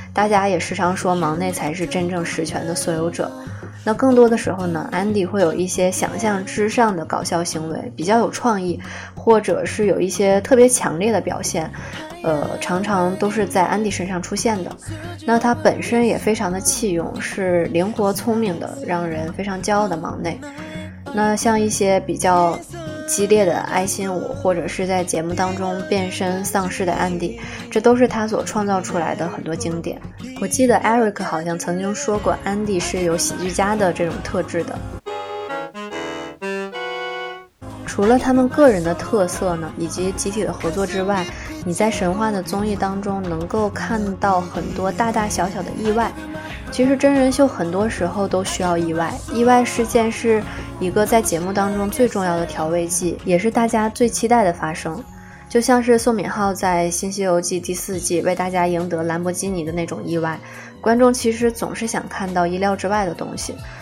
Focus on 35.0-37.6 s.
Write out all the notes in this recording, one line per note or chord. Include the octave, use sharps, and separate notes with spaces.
G2 G#4
D#3 E3 C#4
G#3
E2 D3 E4 G#4
G3
F3 F#4 B4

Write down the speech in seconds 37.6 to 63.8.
除了他们个人的特色呢，以及集体的合作之外，你在神话的综艺当中能够看到很多大大小小的意外。其实真人秀很多时候都需要意外，意外事件是一个在节目当中最重要的调味剂，也是大家最期待的发生。就像是宋敏浩在《新西游记》第四季为大家赢得兰博基尼的那种意外，观众其实总是想看到意料之外的东西。